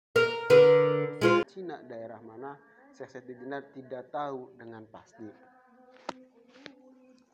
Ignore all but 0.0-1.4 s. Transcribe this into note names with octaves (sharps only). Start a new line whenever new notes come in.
A#4
D3 A#4 B4
G#3 F4 C5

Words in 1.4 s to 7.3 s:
Cina daerah mana, Syekh Seti Jenar tidak tahu dengan pasti.